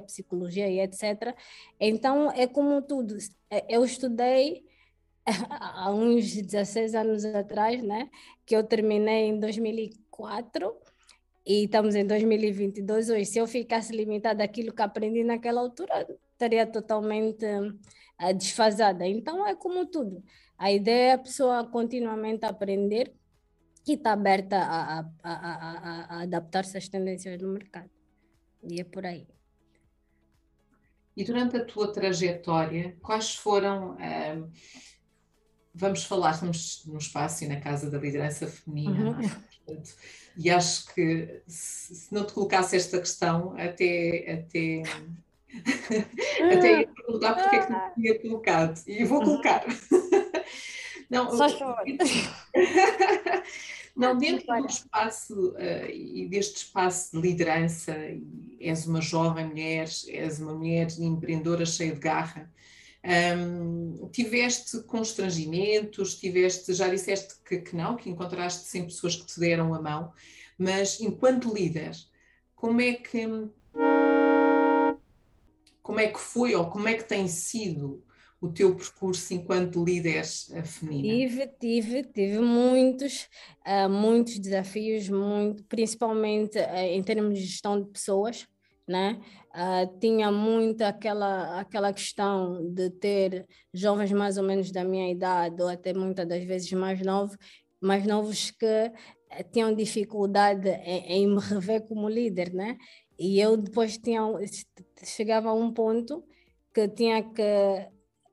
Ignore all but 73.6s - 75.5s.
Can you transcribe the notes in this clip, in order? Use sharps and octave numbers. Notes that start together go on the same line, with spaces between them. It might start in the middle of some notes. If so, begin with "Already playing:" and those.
C#4 D#4 A#4